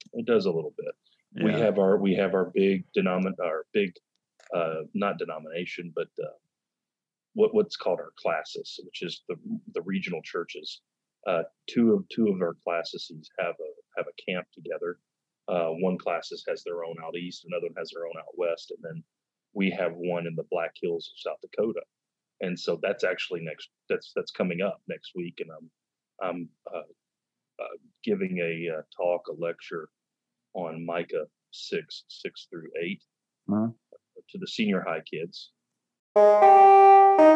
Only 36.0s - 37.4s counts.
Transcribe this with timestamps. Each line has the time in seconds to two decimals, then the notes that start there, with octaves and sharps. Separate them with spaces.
36.16 G#3
36.42 G4
37.18 D#4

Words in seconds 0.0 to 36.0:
It, does a little bit. Yeah. We have our we have our big denomin our big uh, not denomination, but uh, what, what's called our classes, which is the the regional churches. Uh, two of two of our classes have a have a camp together. Uh, one classes has their own out east, another one has their own out west, and then we have one in the Black Hills of South Dakota. And so that's actually next. That's that's coming up next week, and I'm I'm uh, uh giving a uh, talk, a lecture on Micah six six through 8 uh-huh. to the senior high kids.